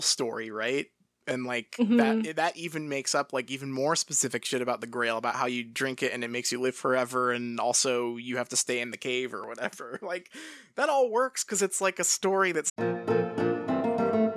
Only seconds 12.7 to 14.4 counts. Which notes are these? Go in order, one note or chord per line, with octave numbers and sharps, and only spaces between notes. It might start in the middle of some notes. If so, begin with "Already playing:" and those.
A#2 F3
A#2 F3 A4
A#2 F3 D4
G2 E3 G3 C4
A#3
G2 E3 G3 A#3
A3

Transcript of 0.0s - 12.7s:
story, right? And like Mhm. that, that even makes up like even more specific shit about the Grail, about how you drink it and it makes you live forever, and also you have to stay in the cave or whatever. Like that all works because it's like a story that's